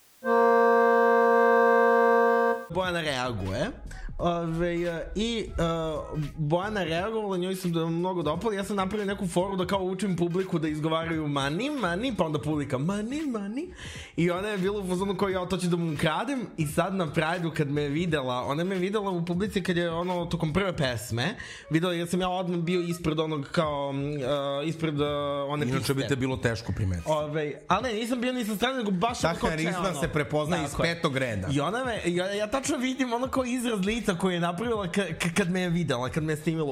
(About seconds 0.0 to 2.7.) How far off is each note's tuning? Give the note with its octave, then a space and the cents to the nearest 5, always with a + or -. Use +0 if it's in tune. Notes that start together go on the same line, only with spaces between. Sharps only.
A#3 +0 C5 +0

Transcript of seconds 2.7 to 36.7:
Bojana reaguje. Ove, I uh, Bojana reagovala, njoj sam da mnogo dopala. Ja sam napravio neku foru da kao učim publiku da izgovaraju mani, mani, pa onda publika mani, mani. I ona je bila u fazonu kao ja to ću da mu ukradem i sad na Prideu kad me je videla, ona me videla u publici kad je ono tokom prve pesme, videla jer sam ja odmah bio ispred onog kao, uh, ispred uh, one Inače piste. bi te bilo teško primetiti. Ove, ali ne, nisam bio ni sa strane, nego baš Ta harizma se prepoznaje iz je. petog reda. I ona me, ja, ja tačno vidim ono kao izraz lica koji je napravila ka, ka, kad me je videla, kad me je snimila